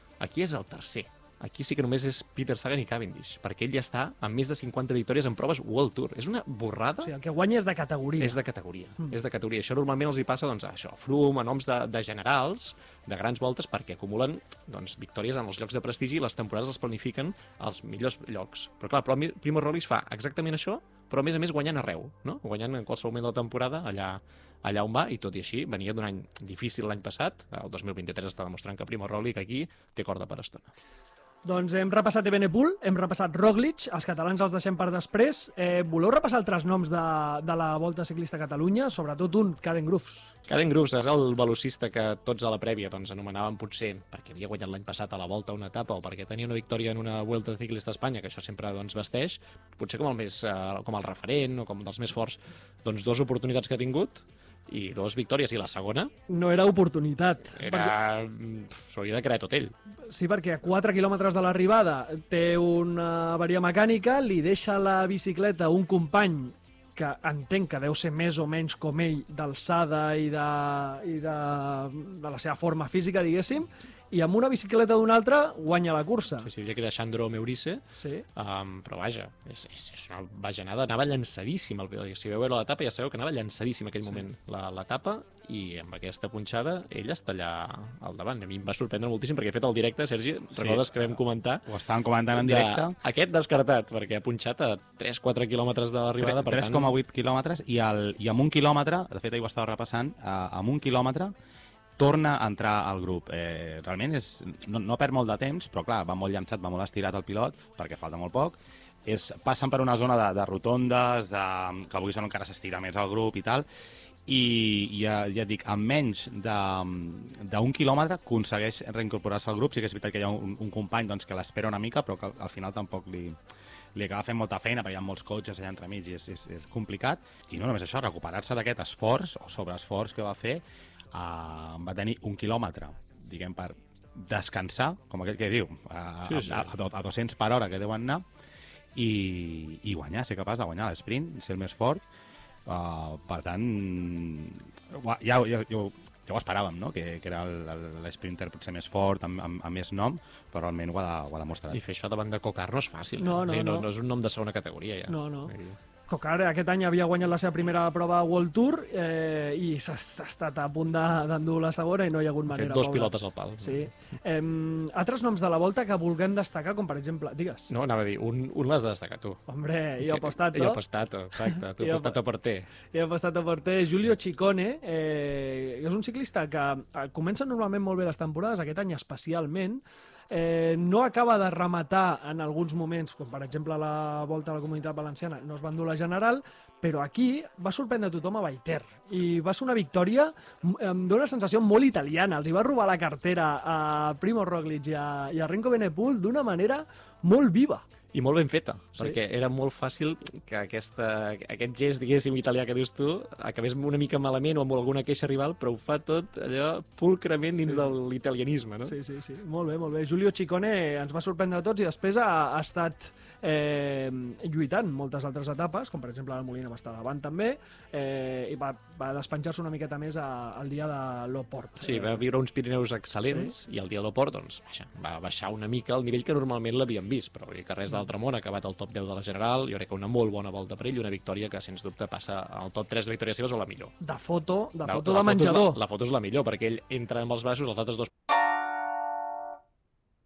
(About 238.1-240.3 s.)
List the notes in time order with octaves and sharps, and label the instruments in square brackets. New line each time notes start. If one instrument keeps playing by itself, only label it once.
[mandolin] D4 F#4 F5 A#5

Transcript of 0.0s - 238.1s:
Aquí és el tercer. Aquí sí que només és Peter Sagan i Cavendish, perquè ell ja està amb més de 50 victòries en proves World Tour. És una borrada o sigui, el que guanya és de categoria. és de categoria. Mm. És de categoria. Això normalment els hi passa doncs, a això, a Froome, a noms de, de generals, de grans voltes, perquè acumulen doncs, victòries en els llocs de prestigi i les temporades els planifiquen als millors llocs. Però clar, però Primo Roglic fa exactament això, però a més a més guanyant arreu, no? guanyant en qualsevol moment de la temporada allà, allà on va, i tot i així venia d'un any difícil l'any passat, el 2023 està demostrant que Primo Roglic aquí té corda per estona. Doncs hem repassat Ebenepul, hem repassat Roglic, els catalans els deixem per després. Eh, voleu repassar altres noms de, de la Volta Ciclista a Catalunya? Sobretot un, Caden Grooves. Caden Grooves és el velocista que tots a la prèvia doncs, anomenaven potser perquè havia guanyat l'any passat a la volta una etapa o perquè tenia una victòria en una Vuelta Ciclista a Espanya, que això sempre doncs, vesteix, potser com el, més, eh, com el referent o com dels més forts, doncs dues oportunitats que ha tingut i dues victòries, i la segona No era oportunitat. era... Pff, S'ho havia de crear tot ell. Perquè, sí, perquè a 4 quilòmetres de l'arribada té una avaria mecànica, li deixa la bicicleta un company que entenc que deu ser més o menys com ell d'alçada i, de, i de, de la seva forma física, diguéssim, i amb una bicicleta d'un altre guanya la cursa. Sí, sí, diria que era Xandro Meurice, Sí. Um, però vaja, és, és, és una bajanada, anava llançadíssim. El, si veu veure la tapa ja sabeu que anava llançadíssim aquell moment la, la tapa i amb aquesta punxada ell està allà al davant. A mi em va sorprendre moltíssim perquè he fet el directe, Sergi, recordes que vam comentar Ho estàvem comentant en directe. de, aquest descartat, perquè ha punxat a 3-4 quilòmetres de l'arribada, per tant... 3,8 quilòmetres i, el, i amb un quilòmetre, de fet ahir ho estava repassant, eh, amb un quilòmetre torna a entrar al grup. Eh, realment és, no, no perd molt de temps, però clar, va molt llançat, va molt estirat el pilot, perquè falta molt poc. És, passen per una zona de, de rotondes, de, que avui són encara s'estira més el grup i tal, i ja, ja et dic, en menys d'un quilòmetre aconsegueix reincorporar-se al grup. Sí que és veritat que hi ha un, un company doncs, que l'espera una mica, però que al, al final tampoc li, li acaba fent molta feina perquè hi ha molts cotxes allà entremig i és, és, és complicat. I no només això, recuperar-se d'aquest esforç o sobreesforç que va fer, eh, va tenir un quilòmetre, diguem, per descansar, com aquell que diu, a, Sí, sí. a, a, a 200 per hora que deuen anar, i, i guanyar, ser capaç de guanyar l'esprint, ser el més fort. Uh, per tant, ja, ja, ja, ja, ho- ja ho esperàvem, no? que, que era l'esprinter potser més fort, amb, amb, amb més nom, però realment ho ha, ho ha demostrat. I fer això davant de Cocar no és fàcil. No, eh? no, O sigui, no, no. no és un nom de segona categoria, ja. No, no. Cocar aquest any havia guanyat la seva primera prova a World Tour eh, i s'ha estat a punt de- d'endur la segona i no hi ha hagut Ha manera. fet dos pilotes al pal. Sí. Eh, altres noms de la volta que vulguem destacar, com per exemple, digues. No, anava a dir, un, un l'has de destacar tu. Hombre, io ho postato. Io ho postato, exacte. Tu Io ho postato per te. He apostat per té Giulio Ciccone, eh, és un ciclista que eh, comença normalment molt bé les temporades, aquest any especialment, eh, no acaba de rematar en alguns moments, com per exemple la volta a la Comunitat Valenciana, no es va endur la general, però aquí va sorprendre tothom a Baiter i va ser una victòria m- em dóna sensació molt italiana, els hi va robar la cartera a Primo Roglic i a, i a Renko Benepul d'una manera molt viva. I molt ben feta, Sí. perquè era molt fàcil que aquesta, aquest gest, diguéssim, italià que dius tu, acabés una mica malament o amb alguna queixa rival, però ho fa tot allò pulcrament dins Sí. sí. de l'italianisme, no? Sí, sí, sí. Molt bé, molt bé. Giulio Ciccone ens va sorprendre a tots i després ha, ha estat eh, lluitant moltes altres etapes, com per exemple la Molina va estar davant també, eh, i va, va despenjar-se una miqueta més a, al dia de l'Oport. Sí, va viure uns Pirineus excel·lents sí. i el dia de l'Oport doncs, vaja, va baixar una mica el nivell que normalment l'havíem vist, però que res d'altre món, ha acabat al top 10 de la General, jo crec que una molt bona volta per ell, una victòria que sens dubte passa al top 3 de victòries seves o la millor. De foto, de La- foto la de menjador. La, la foto és la millor, perquè ell entra amb els braços, els altres dos